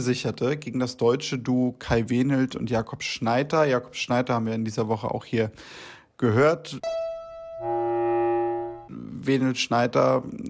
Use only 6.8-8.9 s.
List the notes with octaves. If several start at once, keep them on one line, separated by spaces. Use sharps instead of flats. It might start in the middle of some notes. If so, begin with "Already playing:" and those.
E5
A#2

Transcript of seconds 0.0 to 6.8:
sicherte gegen das deutsche Duo Kai Wenelt und Jakob Schneider. Jakob Schneider haben wir in dieser Woche auch hier gehört.